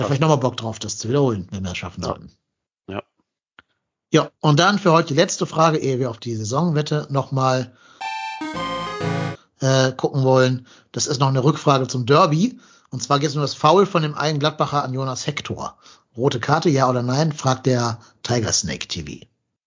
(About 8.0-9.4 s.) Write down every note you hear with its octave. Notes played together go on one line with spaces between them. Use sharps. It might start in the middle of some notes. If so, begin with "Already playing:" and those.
G5 A5
D#4
A1 F3 C6
G#4
A2 C#3 E3